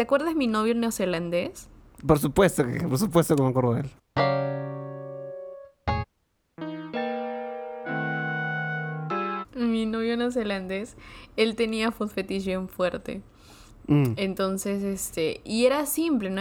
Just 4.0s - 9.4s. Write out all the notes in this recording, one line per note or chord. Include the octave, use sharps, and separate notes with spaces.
C#3 F#3 G4 C#5 D5 F5
E1 A2 G#4 C#5
E3 D#4
A#3 B4 D#5 G5 A6
D#3 A3 C4 E4 F#5
G3 F4 G#4 G#5 E6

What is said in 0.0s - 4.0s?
¿Te acuerdas mi novio neozelandés? Por supuesto que, por supuesto que me acuerdo de él.